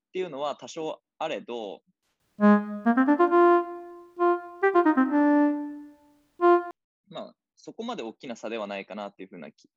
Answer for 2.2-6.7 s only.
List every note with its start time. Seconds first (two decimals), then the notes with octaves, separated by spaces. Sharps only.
2.41 G#3
2.86 A#3
2.97 C4
3.08 D4
3.19 F4
3.30 F4
4.19 F4
4.63 G4
4.75 F4
4.86 D#4
4.97 C4
5.08 D4
6.42 F4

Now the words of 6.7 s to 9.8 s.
まあ、そこまで大きな差ではないかなっていうふうな